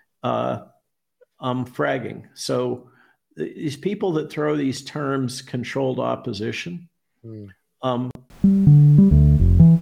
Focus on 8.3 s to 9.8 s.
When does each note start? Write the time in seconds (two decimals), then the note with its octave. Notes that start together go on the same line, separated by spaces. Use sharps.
8.44 G3
8.67 D3
8.98 G3
9.11 D2
9.39 F1
9.59 E3